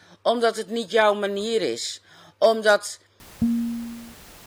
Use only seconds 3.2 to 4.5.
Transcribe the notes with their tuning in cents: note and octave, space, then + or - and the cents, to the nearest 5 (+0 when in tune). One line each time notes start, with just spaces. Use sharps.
A#3 +5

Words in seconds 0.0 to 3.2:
Omdat het niet jouw manier is. Omdat